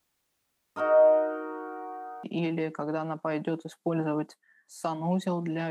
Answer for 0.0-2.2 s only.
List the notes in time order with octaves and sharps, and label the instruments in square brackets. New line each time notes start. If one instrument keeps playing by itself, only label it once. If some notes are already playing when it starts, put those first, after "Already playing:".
[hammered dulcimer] D#4 F#4 A#4 D#5